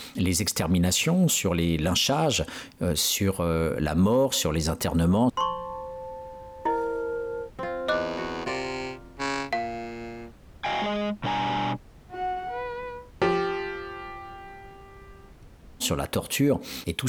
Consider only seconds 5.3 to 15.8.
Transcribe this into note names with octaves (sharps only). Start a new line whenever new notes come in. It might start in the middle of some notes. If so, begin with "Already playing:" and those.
C5 A5 C6 C#6
E4 A#4 D#5
C4 F4
E2 D#5 D6 F#6
F#4
C3 F4 A#4 D5
C#3
A#2 F5
F#4 D#5 F5 G5 G#5
G#3 G#4 D#5
B2 G3 D4 A#4 G#5 A#5
F#4 F#5
B4
F3 G4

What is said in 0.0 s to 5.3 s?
les exterminations, sur les lynchages, euh, sur la mort, sur les internements,